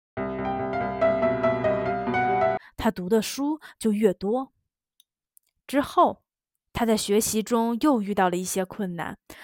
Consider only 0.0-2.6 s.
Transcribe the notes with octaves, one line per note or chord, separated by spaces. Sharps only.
C2
C2
G5
C2
F5
C2
C2 E5
B2 E5
B2 E5
C2 D#5
G3 F5
B2
F#5
G3
E5